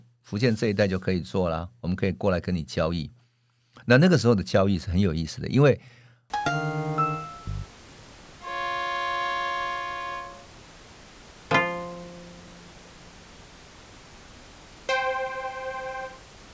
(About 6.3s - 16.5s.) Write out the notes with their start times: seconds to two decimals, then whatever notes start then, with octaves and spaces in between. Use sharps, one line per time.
6.33 G#5
6.46 D3 D#3 F5
6.98 E6
7.47 G1
8.46 F4 C#5
11.51 F3 F4
14.89 C5 G5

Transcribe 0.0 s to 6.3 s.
福建这一带就可以做了，我们可以过来跟你交易。”那那个时候的交易是很有意思的，因为